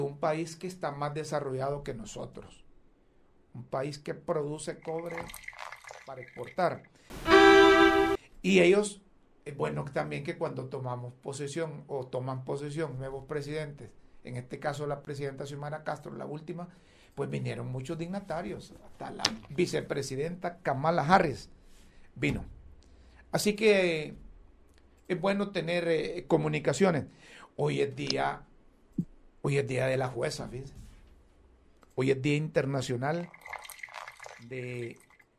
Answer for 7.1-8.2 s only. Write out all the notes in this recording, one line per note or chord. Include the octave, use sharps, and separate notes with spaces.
E4 G4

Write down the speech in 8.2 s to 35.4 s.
Y ellos, es bueno también que cuando tomamos posesión o toman posesión nuevos presidentes, en este caso la presidenta Xiomara Castro, la última, pues vinieron muchos dignatarios, hasta la vicepresidenta Kamala Harris vino. Así que es bueno tener eh, comunicaciones. Hoy es día, hoy es día de la jueza, fíjense. Hoy es día internacional de